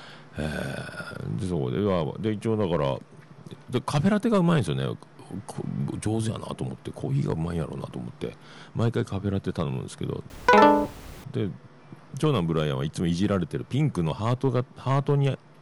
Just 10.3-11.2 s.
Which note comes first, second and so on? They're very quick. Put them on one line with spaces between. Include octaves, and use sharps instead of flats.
B4 G#3 A4 D4